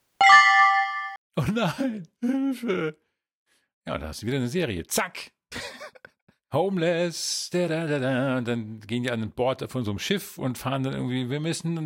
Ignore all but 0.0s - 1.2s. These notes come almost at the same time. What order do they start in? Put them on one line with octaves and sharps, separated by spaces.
G5 C7 B6 D6 A6